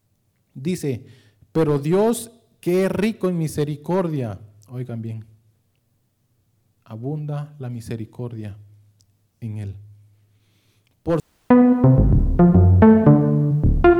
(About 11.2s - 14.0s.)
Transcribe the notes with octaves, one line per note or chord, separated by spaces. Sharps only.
B3
C3
G#1
D1
F3
F#2
A3
D3
D1
F4